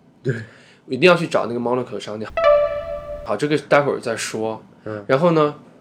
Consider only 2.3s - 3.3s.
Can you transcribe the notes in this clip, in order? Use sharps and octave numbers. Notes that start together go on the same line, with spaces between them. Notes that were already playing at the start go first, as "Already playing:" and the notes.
E5
D5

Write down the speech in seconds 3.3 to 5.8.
好，这个待会儿再说。嗯，然后呢，